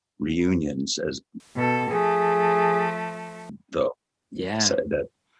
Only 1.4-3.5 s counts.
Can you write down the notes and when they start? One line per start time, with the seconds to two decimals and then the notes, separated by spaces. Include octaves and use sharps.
1.55 B2 A4
1.91 F3 A3 G#4